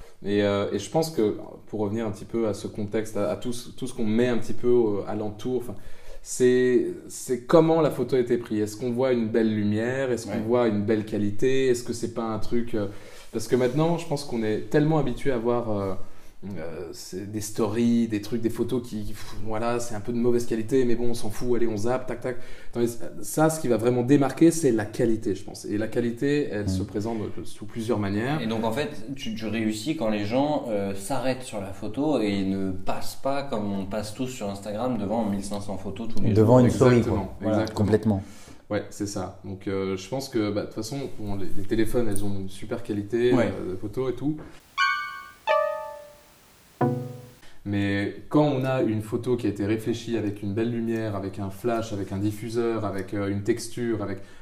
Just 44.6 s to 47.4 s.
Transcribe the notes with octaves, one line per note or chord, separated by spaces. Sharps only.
C#6 D6 F#6 G6 C#7
D5 D#5 A5
A#2 C#3 B3